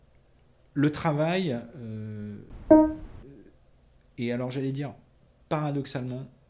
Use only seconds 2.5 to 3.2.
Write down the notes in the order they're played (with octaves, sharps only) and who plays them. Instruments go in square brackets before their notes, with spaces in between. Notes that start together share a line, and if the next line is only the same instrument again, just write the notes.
[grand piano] D#4